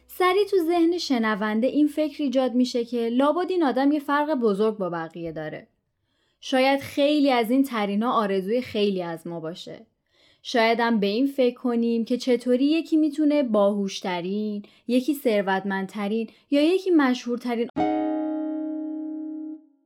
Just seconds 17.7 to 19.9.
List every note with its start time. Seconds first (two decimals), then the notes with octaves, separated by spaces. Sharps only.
17.76 C#4 D#4 G#4 F#5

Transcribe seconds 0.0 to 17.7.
سری تو ذهن شنونده این فکر ایجاد میشه که لابد این آدم یه فرق بزرگ با بقیه داره. شاید خیلی از این ترینا آرزوی خیلی از ما باشه. شایدم به این فکر کنیم که چطوری یکی می‌تونه باهوشترین، یکی ثروتمندترین یا یکی مشهورترین